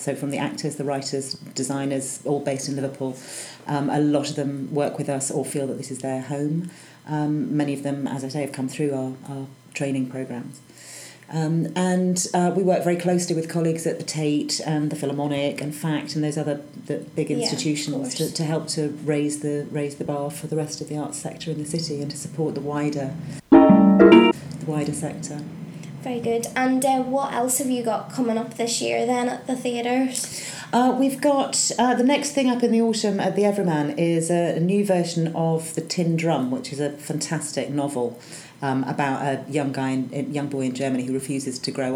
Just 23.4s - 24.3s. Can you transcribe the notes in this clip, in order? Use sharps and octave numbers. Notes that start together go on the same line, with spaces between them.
C#4 E4 A4 D#5 G5 A#5
G3 A3
E4 F4 G#4 A#4 E5
A#3 E4 A#5 D7 F7